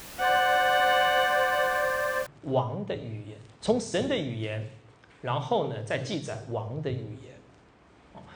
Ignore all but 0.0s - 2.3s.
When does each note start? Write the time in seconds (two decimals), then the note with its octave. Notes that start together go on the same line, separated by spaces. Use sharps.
0.20 C5 D5 F#5